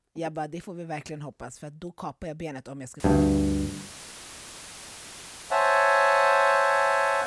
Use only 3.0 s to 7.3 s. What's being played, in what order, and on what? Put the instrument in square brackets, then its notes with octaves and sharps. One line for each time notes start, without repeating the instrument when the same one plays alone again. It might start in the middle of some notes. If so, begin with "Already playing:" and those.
[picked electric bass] D2 G2
[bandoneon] C5 C#5 E5 F#5 G#5 A5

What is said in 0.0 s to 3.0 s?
Jag bara, det får vi verkligen hoppas, för då kapar jag benet om jag ska